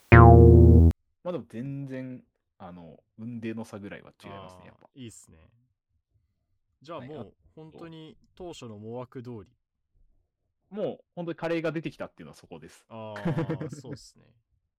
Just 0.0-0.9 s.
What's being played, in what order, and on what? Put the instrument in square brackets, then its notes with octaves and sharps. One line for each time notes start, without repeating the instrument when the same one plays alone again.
[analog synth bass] E2 [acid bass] A#2